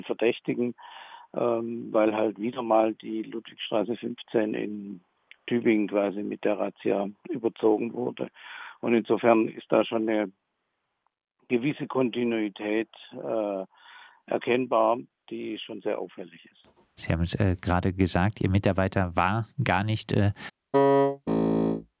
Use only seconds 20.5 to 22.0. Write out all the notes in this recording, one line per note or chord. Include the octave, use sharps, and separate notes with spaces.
C#3
A1